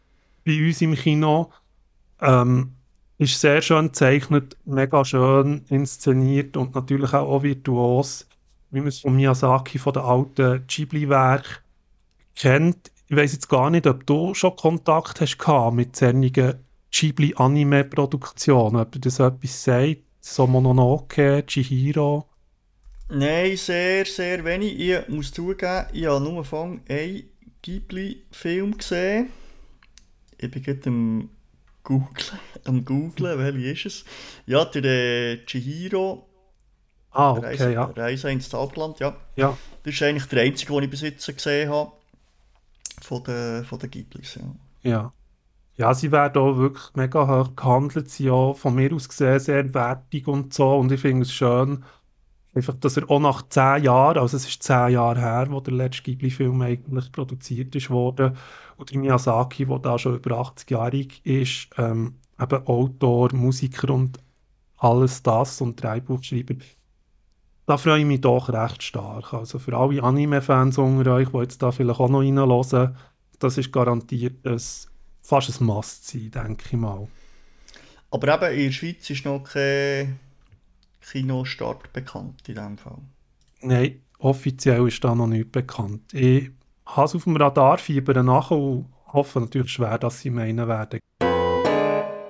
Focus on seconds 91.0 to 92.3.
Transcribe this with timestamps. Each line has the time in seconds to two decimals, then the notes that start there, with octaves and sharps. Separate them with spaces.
91.21 F2 B4
91.65 D3 G#3 D4